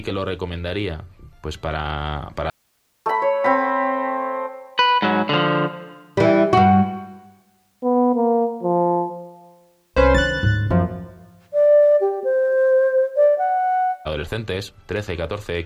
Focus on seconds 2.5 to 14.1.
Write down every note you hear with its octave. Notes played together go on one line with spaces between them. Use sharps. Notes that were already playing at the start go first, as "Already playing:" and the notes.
A3 B5
C#5
C4 G5 B5
B4
G#2 F#3
D3 F3
E3 G3
G2 F#4
B3
A#3
F3
C2 C#4 B4 C5
D#3 D4 F#6 A6
D2 G#2
F#2 E3 F3 B3
D5
G4
C5
D5
F#5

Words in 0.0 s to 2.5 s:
que lo recomendaría pues para, para